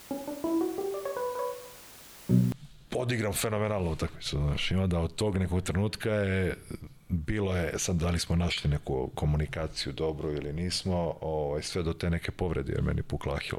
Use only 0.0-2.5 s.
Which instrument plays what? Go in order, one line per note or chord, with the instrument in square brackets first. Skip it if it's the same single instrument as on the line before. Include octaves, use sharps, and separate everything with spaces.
[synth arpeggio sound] C#4
D4
E4
F#4
G4
D5
C#5
B4
B4
C#5
B2 F#3